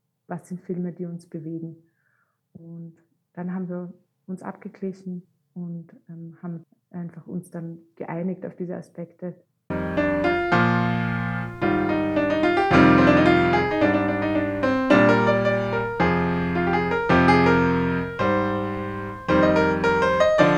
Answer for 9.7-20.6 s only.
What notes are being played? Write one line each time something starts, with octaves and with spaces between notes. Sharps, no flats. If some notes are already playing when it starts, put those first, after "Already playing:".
Already playing: F2 D#3 G3 D#4
D4
F4
A#2 F3
G#2 D#3 G3 F4
D#4
D4
D#4
F4
G4
F2 C3 D#3 G3 F4
C4
D4
D#4
F4
G#4
D#4
G#2 G3 D4
D4
D4
D#4
D4
C4
A#2 G3 D4
A#4
D5
D5
A#4
F2 C3 F3 G#4
F4
G4
G#4
A#4
F2 C3 F3 G4
G#4
A#4
G#2 G3 C5
F2 D#3 G3 C5
D#5
A#4
A#4
C5
D#5
D3 F3 D5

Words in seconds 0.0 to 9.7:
was sind Filme, die uns bewegen. Und dann haben wir uns abgeglichen und ähm, haben einfach uns dann geeinigt auf diese Aspekte